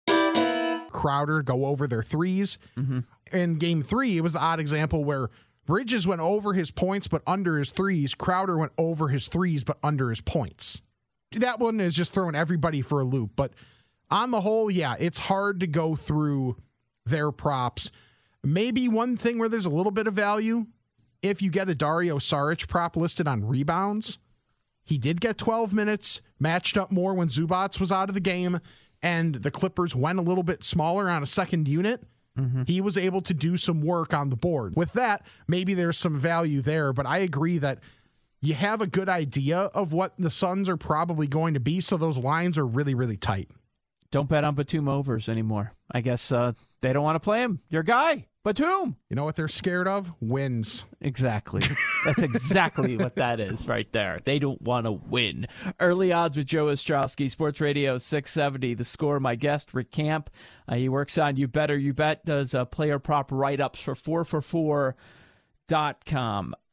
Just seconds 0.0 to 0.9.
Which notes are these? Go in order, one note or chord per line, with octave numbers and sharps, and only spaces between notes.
E4 G4 D5 E5
A#3 B3 E4